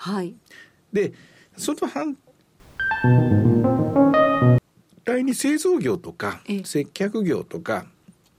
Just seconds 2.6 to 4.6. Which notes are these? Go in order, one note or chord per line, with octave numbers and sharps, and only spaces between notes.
G6
A5
B2
D#3
G#2
A#2
C4
D#3
C#4
D#5
B2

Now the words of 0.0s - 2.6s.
はい。で、その反